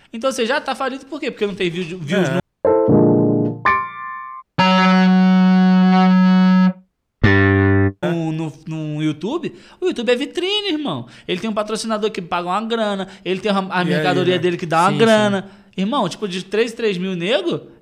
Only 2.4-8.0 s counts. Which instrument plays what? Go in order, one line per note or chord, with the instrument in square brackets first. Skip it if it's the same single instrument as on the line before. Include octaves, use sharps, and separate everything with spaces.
[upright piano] E4 A4 C5
A#2 D3 E3 F3 G#3
C6 D6 A6 C#7 D7
[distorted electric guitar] F#3 A#5
[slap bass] G2